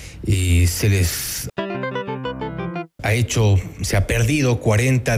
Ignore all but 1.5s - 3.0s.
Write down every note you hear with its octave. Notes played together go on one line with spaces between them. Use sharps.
G3 E4
F4
C3
C5
G3 B4
C3 A4
C2 B4
E3 A4
F3 G4
F4